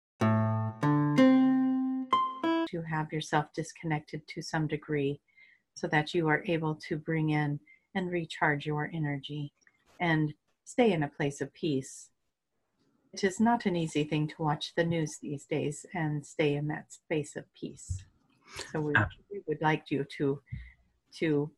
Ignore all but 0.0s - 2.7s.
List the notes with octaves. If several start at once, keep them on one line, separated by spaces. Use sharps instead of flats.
A2
D3
C4
C6
E4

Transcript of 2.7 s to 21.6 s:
to have yourself disconnected to some degree so that you are able to bring in and recharge your energy and stay in a place of peace it is not an easy thing to watch the news these days and stay in that space of peace. So we, we would like you to to